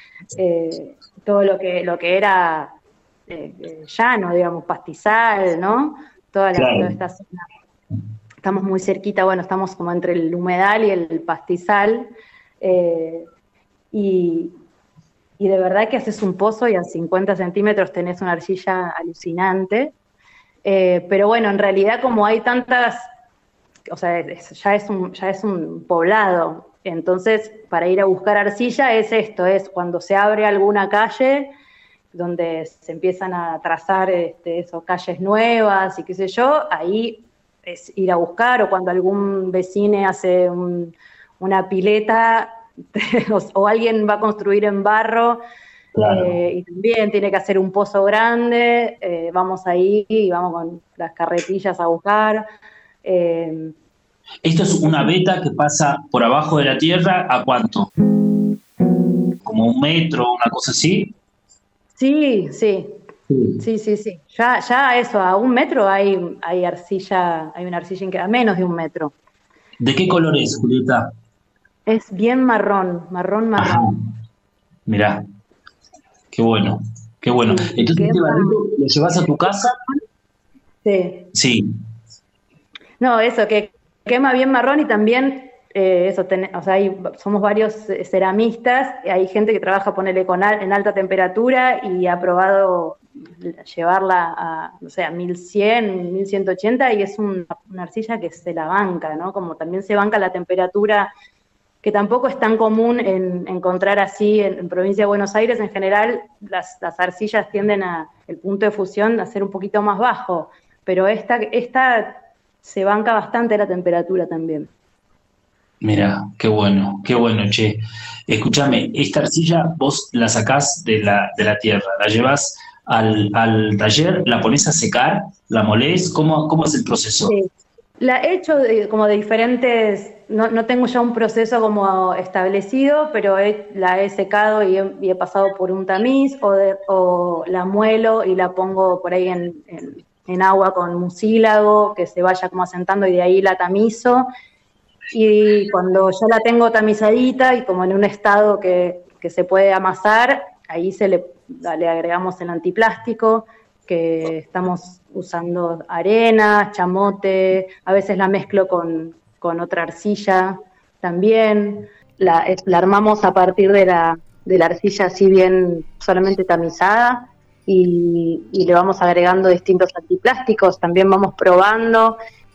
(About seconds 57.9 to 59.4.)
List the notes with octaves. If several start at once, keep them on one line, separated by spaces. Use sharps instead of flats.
E3 G#3 C4
F3 F#3 A#3 B3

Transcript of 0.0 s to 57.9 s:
eh, todo lo que, lo que era eh, llano, digamos, pastizal, ¿no? Toda, la, esta zona. Estamos muy cerquita, bueno, estamos como entre el humedal y el pastizal. y, y de verdad que haces un pozo y a 50 centímetros tenés una arcilla alucinante. Eh, pero bueno, en realidad como hay tantas, o sea, ya, es un, ya es un poblado, entonces para ir a buscar arcilla es esto, es cuando se abre alguna calle donde se empiezan a trazar este, esos calles nuevas y qué sé yo, ahí es ir a buscar o cuando algún vecino hace una pileta o, alguien va a construir en barro eh, y también tiene que hacer un pozo grande, eh, vamos ahí y vamos con las carretillas a buscar. Eh, ¿Esto es una beta que pasa por abajo de la tierra a cuánto?